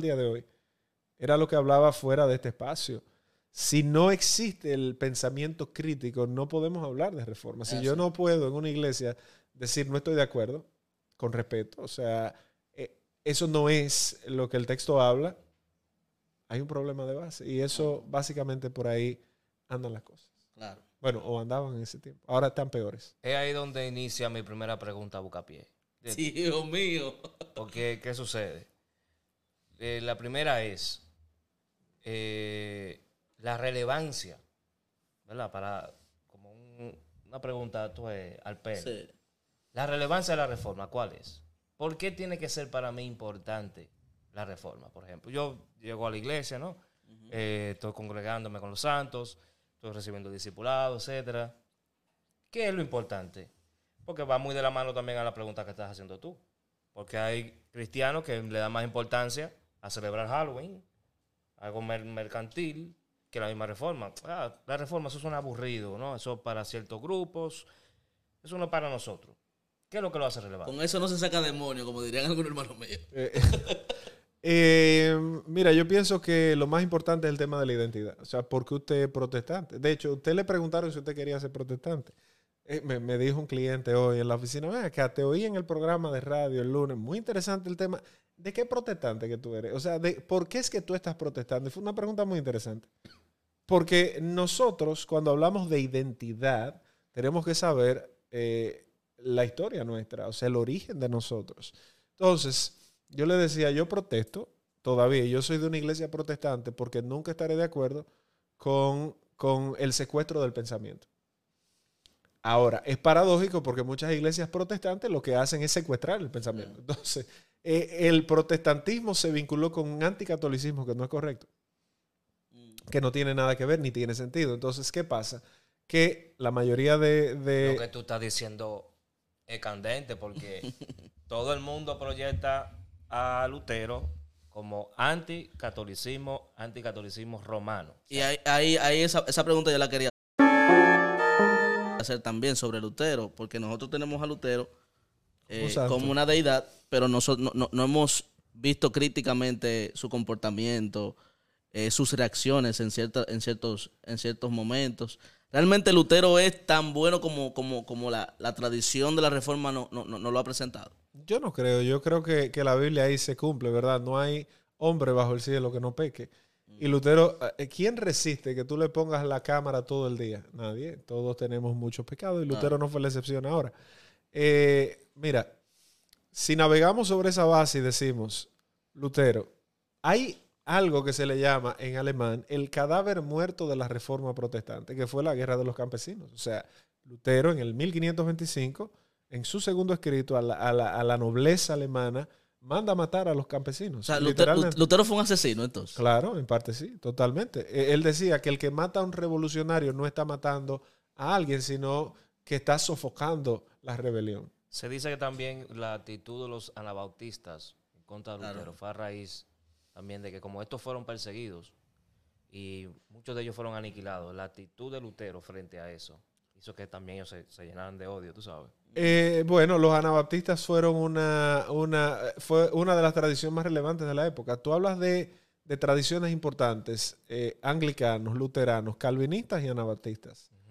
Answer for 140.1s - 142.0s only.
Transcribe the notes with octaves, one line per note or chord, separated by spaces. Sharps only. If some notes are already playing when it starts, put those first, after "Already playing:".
C#4 A4 D5 G#5
F3 F#4
A#4 D#5 A5
G#3
G4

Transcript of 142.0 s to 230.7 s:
hacer también sobre Lutero, porque nosotros tenemos a Lutero eh, Un como una deidad, pero nosotros no, no- no hemos visto críticamente su comportamiento, eh, sus reacciones en, cierta- en, ciertos, en ciertos momentos. Realmente Lutero es tan bueno como, como, como la, la tradición de la reforma no, no, no- no lo ha presentado. Yo no creo, yo creo que, que la Biblia ahí se cumple, ¿verdad? No hay hombre bajo el cielo que no peque. Y Lutero, eh, ¿quién resiste que tú le pongas la cámara todo el día? Nadie, todos tenemos muchos pecados y Lutero no fue la excepción ahora. Eh, mira, si navegamos sobre esa base y decimos, Lutero, hay algo que se le llama en alemán el cadáver muerto de la reforma protestante, que fue la guerra de los campesinos. O sea, Lutero en el 1525, en su segundo escrito a la, a la- a la nobleza alemana, manda a matar a los campesinos. O sea, Lutero, literalmente. Lutero fue un asesino entonces. Claro, en parte sí, totalmente. Eh, Él decía que el que mata a un revolucionario no está matando a alguien, sino que está sofocando la rebelión. Se dice que también la actitud de los anabautistas en contra Claro. Lutero fue a raíz también de que como estos fueron perseguidos y muchos de ellos fueron aniquilados, la actitud de Lutero frente a eso hizo que también ellos se, se llenaran de odio, tú sabes. Eh, bueno, los anabaptistas fueron una, una, fue una de las tradiciones más relevantes de la época. Tú hablas de, de tradiciones importantes, eh, anglicanos, luteranos, calvinistas y anabaptistas,